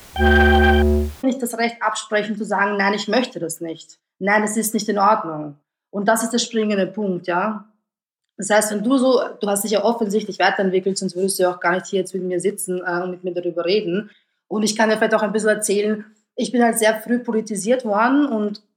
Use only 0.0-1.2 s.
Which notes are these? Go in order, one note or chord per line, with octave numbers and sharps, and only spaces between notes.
D2 G5